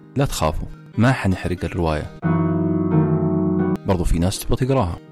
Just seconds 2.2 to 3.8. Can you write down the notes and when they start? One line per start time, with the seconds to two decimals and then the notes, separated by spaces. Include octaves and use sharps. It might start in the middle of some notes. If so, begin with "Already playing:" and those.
2.22 F#2 E3 B3 D#4 F#4
2.91 D#3 F#3 A3 C4 D#4
3.59 G3 B3 F#4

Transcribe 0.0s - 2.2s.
لا تخافوا ما حنحرق الرواية.